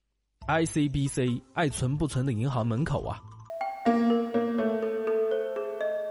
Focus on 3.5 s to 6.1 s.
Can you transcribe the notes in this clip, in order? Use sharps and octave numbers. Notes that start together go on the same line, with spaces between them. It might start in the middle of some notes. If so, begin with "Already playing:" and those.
Already playing: E5
G5
A#3 F5
A#4
A#3 C#5
A3 C#5
A4
A4
C5
G#4
D#5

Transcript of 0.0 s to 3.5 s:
，ICBC 爱存不存的银行门口啊，